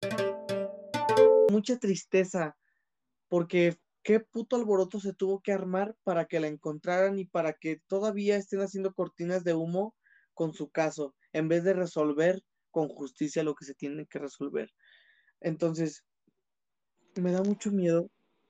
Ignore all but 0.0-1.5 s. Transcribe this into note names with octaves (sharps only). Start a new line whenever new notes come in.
G3
A3
G3
G3
D4
A3
C4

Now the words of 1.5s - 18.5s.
mucha tristeza porque qué puto alboroto se tuvo que armar para que la encontraran y para que todavía estén haciendo cortinas de humo con su caso, en vez de resolver con justicia lo que se tiene que resolver. Entonces, me da mucho miedo